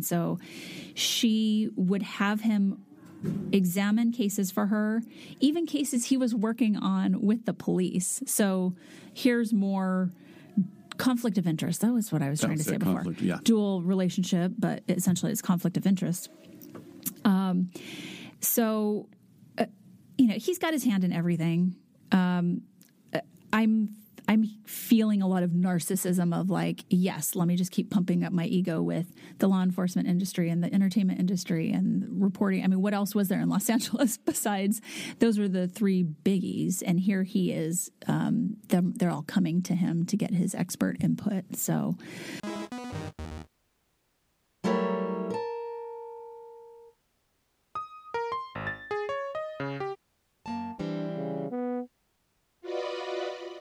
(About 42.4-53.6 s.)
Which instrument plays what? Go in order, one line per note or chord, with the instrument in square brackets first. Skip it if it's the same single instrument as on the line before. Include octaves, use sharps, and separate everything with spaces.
[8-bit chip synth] G#3 E4
B3
G2 D#3
D#2
[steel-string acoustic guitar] F#3 G3 A3 E4 A#4 C#5
A#4 A5
[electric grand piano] D#6
A#4
C6
G#1
A6
G#4
C#5
D#5
C#3
G4
[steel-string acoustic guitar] F#2 A#3 A5
[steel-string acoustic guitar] E3 G3 C4 [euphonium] D4
[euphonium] C#3
B3
[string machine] F4 F#4 B4 D5 D#5 B5